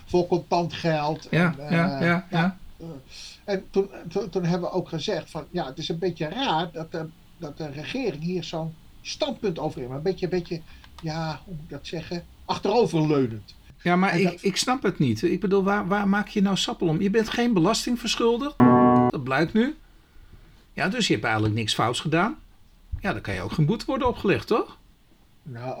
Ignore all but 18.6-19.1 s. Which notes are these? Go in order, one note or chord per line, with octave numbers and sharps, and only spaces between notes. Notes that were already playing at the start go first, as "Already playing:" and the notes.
Already playing: B2